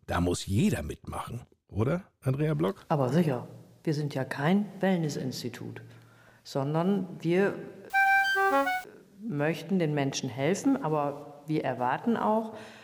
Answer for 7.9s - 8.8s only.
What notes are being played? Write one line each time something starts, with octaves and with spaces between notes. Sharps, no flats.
G5
G5
G6
G4
C#4
F#5